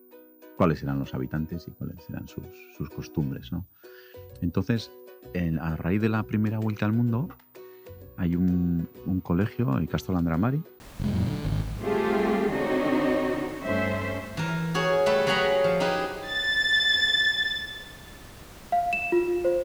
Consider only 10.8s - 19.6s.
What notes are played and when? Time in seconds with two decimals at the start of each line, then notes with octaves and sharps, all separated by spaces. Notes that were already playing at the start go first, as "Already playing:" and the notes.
10.99 F1 G#3
11.13 F#2 A#2
11.26 D3
11.45 G#1
11.79 G3 A3 C4 F4 G4 G#4
12.48 D3 C4 D#4 F#4 C#5 D#5
13.63 G2 A3 C#4 C5 E5
14.37 E3 A#4
14.74 F#4 G#4 C#5
15.06 G3 A3 B4 E5
15.27 F#3 F#4 G#4 F#5 A#5 B5
15.64 F3
15.80 D#4 E4 G4 G#4 B4
16.27 A6
18.72 F5
18.93 E7
19.12 F4
19.45 C5